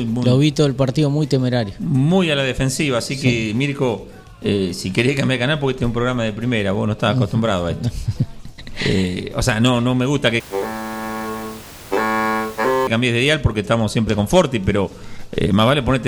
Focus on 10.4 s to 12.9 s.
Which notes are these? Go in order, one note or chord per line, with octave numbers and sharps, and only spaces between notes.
G2
A2
G2
A2
A2
C3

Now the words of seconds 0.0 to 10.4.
muy- Lo vi todo el partido muy temerario. Muy a la defensiva, así que Mirko, eh, si querés cambiar de canal, porque este es un programa de primera, vos no estás acostumbrado a esto. Eh, o sea, no, no me gusta que